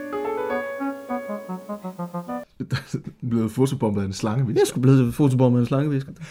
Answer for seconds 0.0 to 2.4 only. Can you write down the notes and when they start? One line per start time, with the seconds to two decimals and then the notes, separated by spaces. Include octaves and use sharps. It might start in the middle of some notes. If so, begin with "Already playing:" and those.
Already playing: D4 C#5
0.13 G#4
0.25 A4
0.37 B4
0.50 B3 C#5
0.80 C#4
1.09 B3 C#5
1.29 G#3
1.49 F#3
1.69 G#3
1.84 F#3
1.98 F3
2.14 F3
2.28 B3 D5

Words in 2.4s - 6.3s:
Er blevet fotobombet af en slange. Jeg skulle blive fotobommet af en slangevisker.